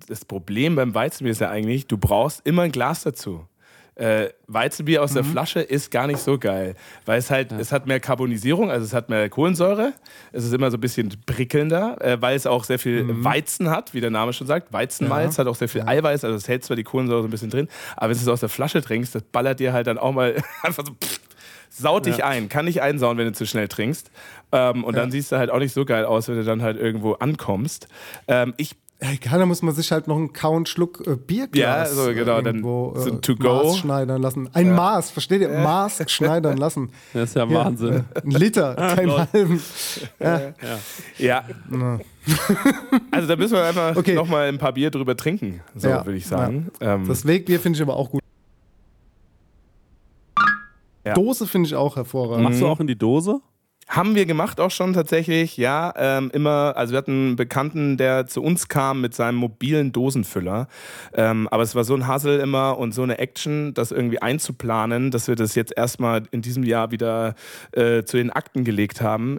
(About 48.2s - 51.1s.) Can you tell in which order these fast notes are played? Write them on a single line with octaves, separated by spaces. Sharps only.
D6 F6 D#6 G#6